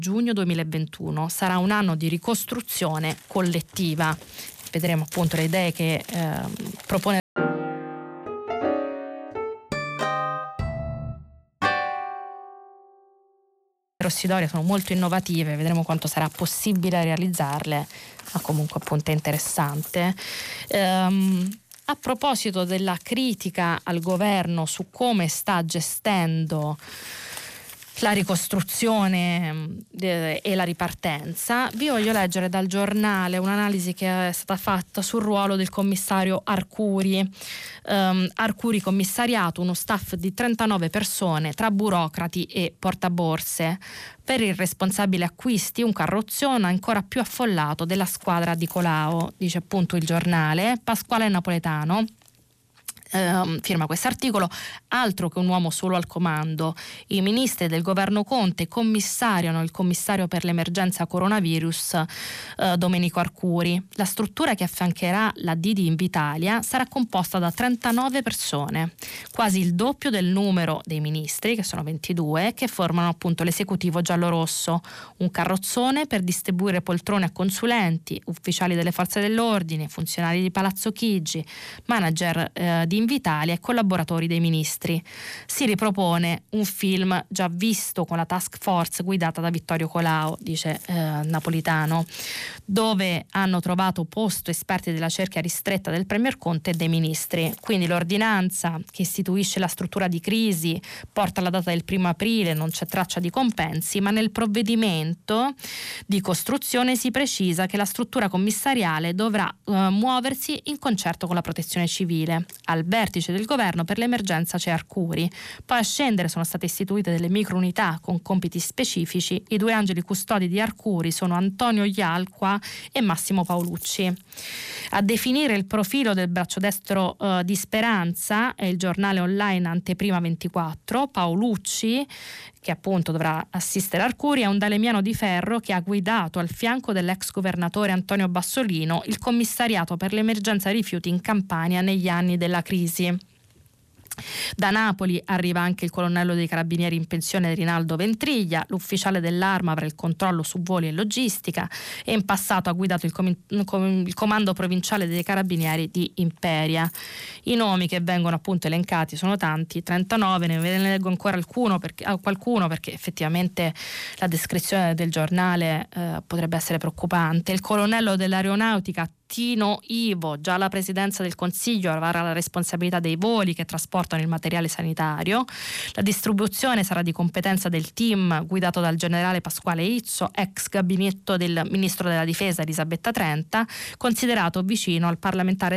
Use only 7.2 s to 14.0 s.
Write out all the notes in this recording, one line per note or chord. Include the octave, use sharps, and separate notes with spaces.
D#3 F3 C4 D5 F6
G#4
A4 F5
C#4 D#4 F#4 G#4 D5
A4
D3 D5
C5 D#5 G5
D#1 D2 B2 E5
F#4 G4 C5 D5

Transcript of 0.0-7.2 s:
giugno 2021 sarà un anno di ricostruzione collettiva vedremo appunto le idee che eh, propone